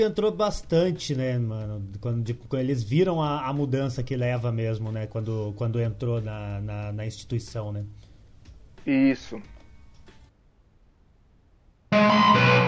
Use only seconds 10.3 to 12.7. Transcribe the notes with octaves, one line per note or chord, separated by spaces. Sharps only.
G#3
B5 C6
B1 B4